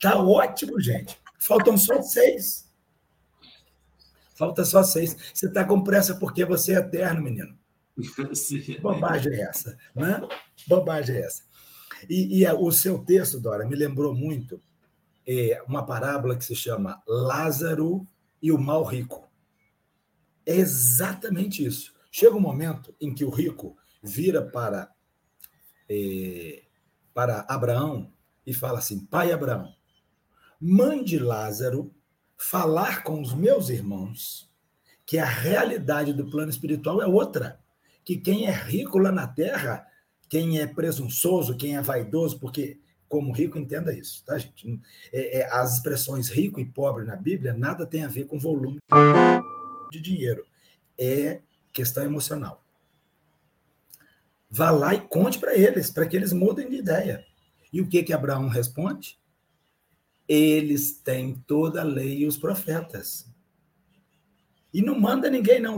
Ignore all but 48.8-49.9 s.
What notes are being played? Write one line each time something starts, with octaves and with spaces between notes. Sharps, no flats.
D3 D6
F3 G#3 B3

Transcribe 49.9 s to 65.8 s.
de dinheiro. É questão emocional. Vá lá e conte para eles, para que eles mudem de ideia. E o que que Abraão responde? Eles têm toda a lei e os profetas. E não manda ninguém, não.